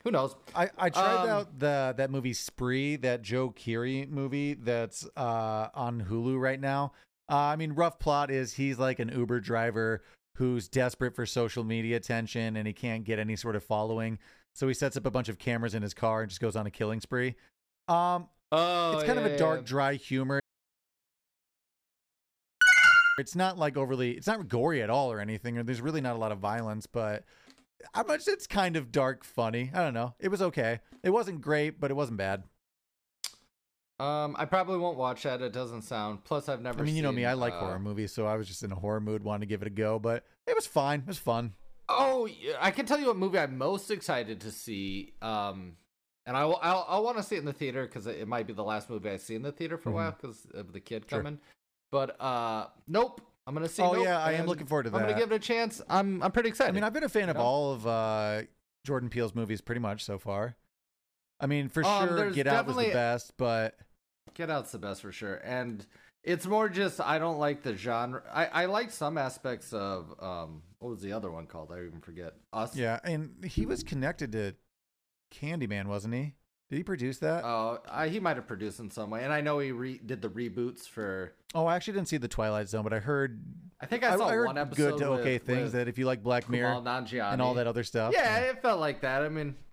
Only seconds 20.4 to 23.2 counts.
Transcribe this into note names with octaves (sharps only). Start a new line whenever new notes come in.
F#6
C#7
C7
F#6
F6